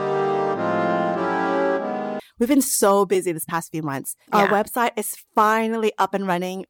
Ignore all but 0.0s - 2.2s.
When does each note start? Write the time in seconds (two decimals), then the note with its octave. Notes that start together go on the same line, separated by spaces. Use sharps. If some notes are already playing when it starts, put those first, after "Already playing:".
Already playing: D3 G3 A#3 D#4 G4
0.53 A2 F3 G#3 C4 F4
1.14 F#3 A3 C#4 E4 G4
1.77 D#3 G#3 B3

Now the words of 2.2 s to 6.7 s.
we've been so busy this past few months. Our website is finally up and running.